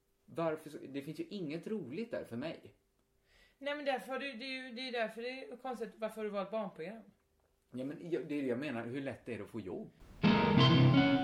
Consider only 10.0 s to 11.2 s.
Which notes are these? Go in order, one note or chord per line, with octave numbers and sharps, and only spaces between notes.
E3 G#3 A#3 A4 A#4 D#5
C3 E4 C#5 C6
C3 E3
C#4 F#5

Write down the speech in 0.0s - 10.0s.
Varför, det finns ju inget roligt där för mig. Nej men därför har du, det är ju det är därför det är konstigt varför har du valt barnprogram. Ja, men det är det jag menar, hur lätt är det att få jobb?